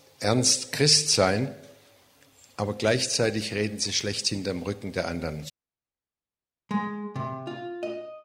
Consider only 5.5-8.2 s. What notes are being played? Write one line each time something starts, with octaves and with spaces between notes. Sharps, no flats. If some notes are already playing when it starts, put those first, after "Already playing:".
G#3
C3
F4
D#5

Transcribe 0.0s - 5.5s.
ernst Christ sein, aber gleichzeitig reden sie schlecht hinterm Rücken der anderen.